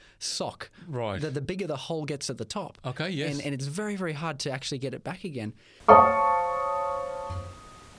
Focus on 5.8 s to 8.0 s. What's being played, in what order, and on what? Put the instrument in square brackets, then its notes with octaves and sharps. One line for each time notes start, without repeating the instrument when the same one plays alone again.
[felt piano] C5 C#5 F5 A5 C#6 D#6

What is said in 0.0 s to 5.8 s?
sock, Right. the, the bigger the hole gets at the top. Okay, yes. And, and it's very, very hard to actually get it back again.